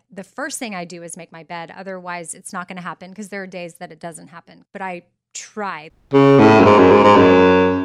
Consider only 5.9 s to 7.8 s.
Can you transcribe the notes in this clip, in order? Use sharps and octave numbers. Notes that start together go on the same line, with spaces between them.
C#3
A2
F#2
G#2
F#2
G#2
G#2
F#2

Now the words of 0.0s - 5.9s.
The first thing I do is make my bed. Otherwise, it's not going to happen because there are days that it doesn't happen. But I try.